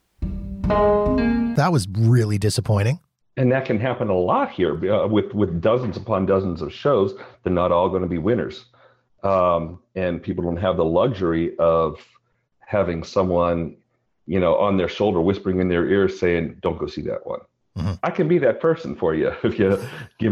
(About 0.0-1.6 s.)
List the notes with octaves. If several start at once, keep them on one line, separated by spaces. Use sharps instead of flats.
G3
G3
G#3
C4
A#3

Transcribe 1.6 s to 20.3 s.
that was really disappointing. And that can happen a lot here uh, with with dozens upon dozens of shows they're not all going to be winners um, and people don't have the luxury of having someone you know, on their shoulder, whispering in their ear, saying, "Don't go see that one." Mm-hmm. I can be that person for you if you give